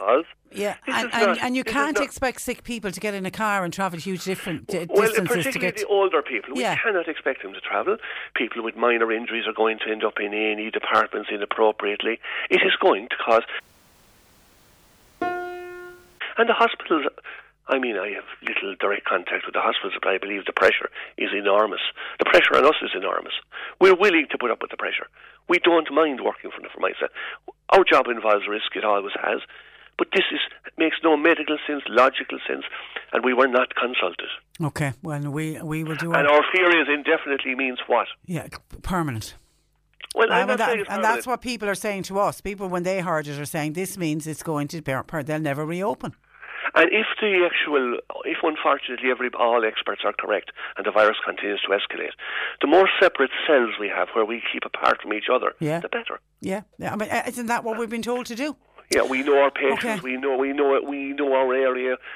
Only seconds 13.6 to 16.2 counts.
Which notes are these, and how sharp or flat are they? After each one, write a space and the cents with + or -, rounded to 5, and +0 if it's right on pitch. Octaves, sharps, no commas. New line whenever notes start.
F4 +35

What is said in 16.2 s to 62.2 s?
and the hospitals. I mean, I have little direct contact with the hospitals, but I believe the pressure is enormous. The pressure on us is enormous. We're willing to put up with the pressure. We don't mind working for, for myself. Our job involves risk; it always has. But this is makes no medical sense, logical sense, and we were not consulted. Okay, well, we we will do And our fear is indefinitely means what? yeah permanent. Well, uh, I'm And, that- and that's what people are saying to us. People, when they heard it, are saying this means it's going to per- they'll never reopen. And if the actual, if unfortunately every all experts are correct and the virus continues to escalate, the more separate cells we have where we keep apart from each other, Yeah. the better. Yeah, yeah. I mean, uh, isn't that what we've been told to do? Yeah, we know our patients, Okay. we know we know it, we know our area,